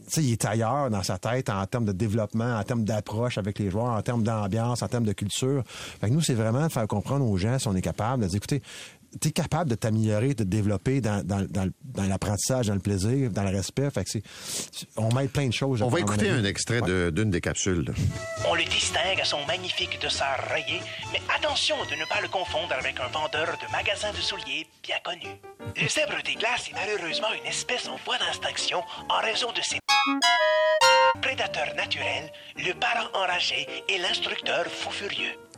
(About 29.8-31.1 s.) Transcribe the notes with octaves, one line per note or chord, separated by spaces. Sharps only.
G#5 C#6 D#6 E6
C#4
F5 B5 G#6
D#5
C5 A#5 C6 F6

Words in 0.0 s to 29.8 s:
il est ailleurs dans sa tête en termes de développement, en termes d'approche avec les joueurs, en termes d'ambiance, en termes de culture. Fait que nous, c'est vraiment de faire comprendre aux gens si on est capable de dire, écoutez, tu es capable de t'améliorer, de te développer dans, dans, dans, dans l'apprentissage, dans le plaisir, dans le respect. Fait que c'est, on met plein de choses. On va écouter un extrait ouais. d'une des capsules. On le distingue à son magnifique dossard rayé, mais attention de ne pas le confondre avec un vendeur de magasins de souliers bien connu. Le zèbre des glaces est malheureusement une espèce en voie d'extinction en raison de ses